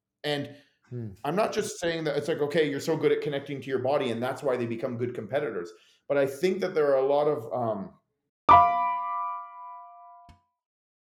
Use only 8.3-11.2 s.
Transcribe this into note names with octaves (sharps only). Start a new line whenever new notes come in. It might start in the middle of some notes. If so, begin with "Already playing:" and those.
F5 B5 D6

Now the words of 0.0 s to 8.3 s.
And hmm. i'm not just saying that it's like okay you're so good at connecting to your body and that's why they become good competitors. But i think that there are a lot of um,